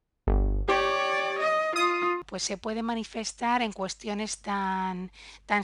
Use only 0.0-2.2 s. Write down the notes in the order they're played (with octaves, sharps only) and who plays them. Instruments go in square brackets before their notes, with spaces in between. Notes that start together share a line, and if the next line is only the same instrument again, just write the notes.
[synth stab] G1
[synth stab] G4 [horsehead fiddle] C#5 D5
[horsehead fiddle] D#5
[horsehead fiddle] F4 [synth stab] D#6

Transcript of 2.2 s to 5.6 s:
pues se puede manifestar en cuestiones tan, tan